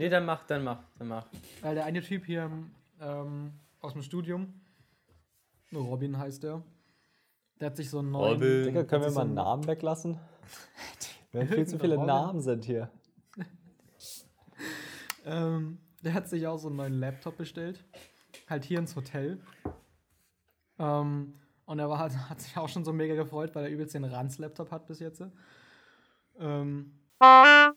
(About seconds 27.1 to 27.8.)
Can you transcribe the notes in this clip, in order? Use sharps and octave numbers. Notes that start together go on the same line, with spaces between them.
C4
D4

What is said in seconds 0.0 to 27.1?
Nee, dann mach, dann mach, dann mach. Weil der eine Typ hier ähm, aus dem Studium, Robin heißt der, der hat sich so einen neuen. Robin. Digga, können wir mal einen Namen weglassen? Wenn viel zu viele Robin. Namen sind hier. ähm, der hat sich auch so einen neuen Laptop bestellt. Halt hier ins Hotel. Ähm, und er war halt, hat sich auch schon so mega gefreut, weil er übelst den Ranz-Laptop hat bis jetzt. Ähm,